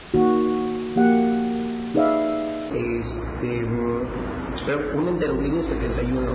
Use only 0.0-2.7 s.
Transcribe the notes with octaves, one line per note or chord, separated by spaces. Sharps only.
D#3 A#3 F#4
F3 A#3 G4 F#5
D#4 G#4 B4 D5 E5 F5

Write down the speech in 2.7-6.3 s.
este, un enterovirus 71